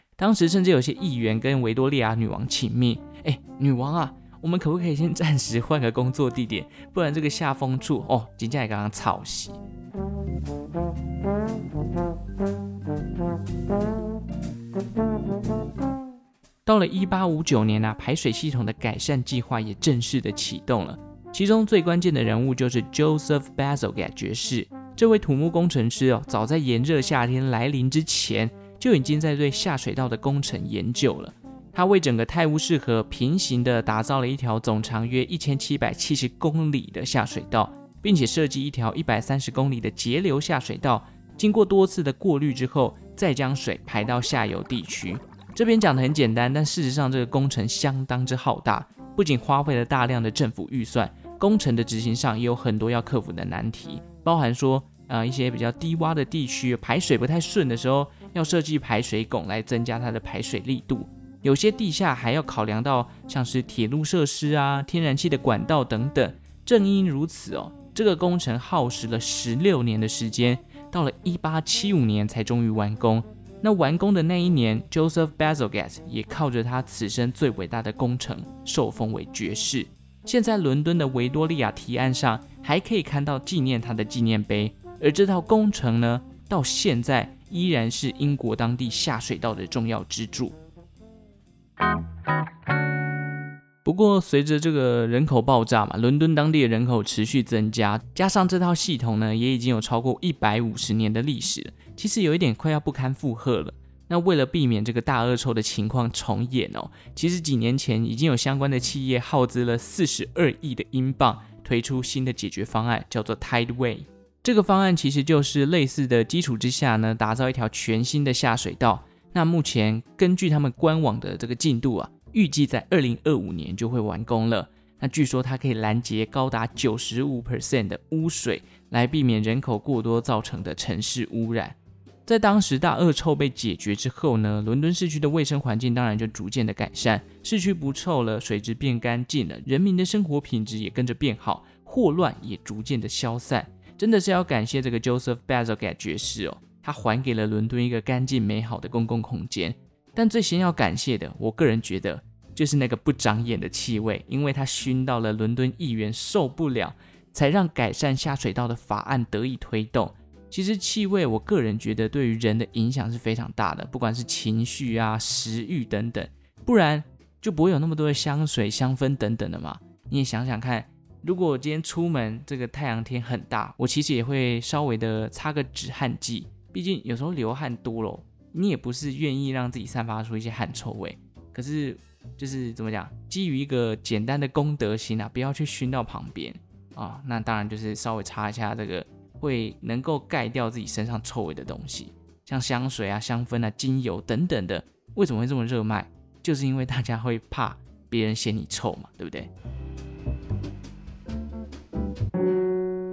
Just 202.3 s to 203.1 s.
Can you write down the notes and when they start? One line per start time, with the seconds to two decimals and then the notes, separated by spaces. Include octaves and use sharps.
202.34 F#3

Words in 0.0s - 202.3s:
当时甚至有些议员跟维多利亚女王请命：“哎，女王啊，我们可不可以先暂时换个工作地点？不然这个下风处哦，今天也刚刚吵死。”到了一八五九年啊，排水系统的改善计划也正式的启动了。其中最关键的人物就是 Joseph Bazalgette 爵士。这位土木工程师哦，早在炎热夏天来临之前，就已经在对下水道的工程研究了。他为整个泰晤士河平行的打造了一条总长约一千七百七十公里的下水道，并且设计一条一百三十公里的节流下水道，经过多次的过滤之后，再将水排到下游地区。这边讲的很简单，但事实上这个工程相当之浩大，不仅花费了大量的政府预算。工程的执行上也有很多要克服的难题，包含说，呃，一些比较低洼的地区排水不太顺的时候，要设计排水拱来增加它的排水力度；有些地下还要考量到像是铁路设施啊、天然气的管道等等。正因如此哦，这个工程耗时了十六年的时间，到了一八七五年才终于完工。那完工的那一年，Joseph Bazalgette 也靠着他此生最伟大的工程受封为爵士。现在伦敦的维多利亚提案上还可以看到纪念他的纪念碑，而这套工程呢，到现在依然是英国当地下水道的重要支柱。不过，随着这个人口爆炸嘛，伦敦当地的人口持续增加，加上这套系统呢，也已经有超过一百五十年的历史了，其实有一点快要不堪负荷了。那为了避免这个大恶臭的情况重演哦，其实几年前已经有相关的企业耗资了四十二亿的英镑，推出新的解决方案，叫做 Tideway。这个方案其实就是类似的基础之下呢，打造一条全新的下水道。那目前根据他们官网的这个进度啊。预计在二零二五年就会完工了。那据说它可以拦截高达九十五 percent 的污水，来避免人口过多造成的城市污染。在当时大恶臭被解决之后呢，伦敦市区的卫生环境当然就逐渐的改善，市区不臭了，水质变干净了，人民的生活品质也跟着变好，霍乱也逐渐的消散。真的是要感谢这个 Joseph Bazalgette 爵士哦，他还给了伦敦一个干净美好的公共空间。但最先要感谢的，我个人觉得就是那个不长眼的气味，因为它熏到了伦敦议员受不了，才让改善下水道的法案得以推动。其实气味，我个人觉得对于人的影响是非常大的，不管是情绪啊、食欲等等，不然就不会有那么多的香水、香氛等等的嘛。你也想想看，如果我今天出门，这个太阳天很大，我其实也会稍微的擦个止汗剂，毕竟有时候流汗多了。你也不是愿意让自己散发出一些汗臭味，可是就是怎么讲，基于一个简单的公德心啊，不要去熏到旁边啊，那当然就是稍微擦一下这个会能够盖掉自己身上臭味的东西，像香水啊、香氛啊、精油等等的。为什么会这么热卖？就是因为大家会怕别人嫌你臭嘛，对不对